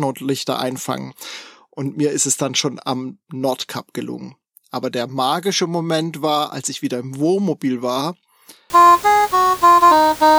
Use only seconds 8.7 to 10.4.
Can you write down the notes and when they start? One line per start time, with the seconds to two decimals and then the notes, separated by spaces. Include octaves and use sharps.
8.74 F4
9.04 G#4
9.32 F#4
9.62 F4
9.82 F4
9.91 D#4
10.21 D#4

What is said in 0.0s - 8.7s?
Nordlichter einfangen. Und mir ist es dann schon am Nordkap gelungen. Aber der magische Moment war, als ich wieder im Wohnmobil war,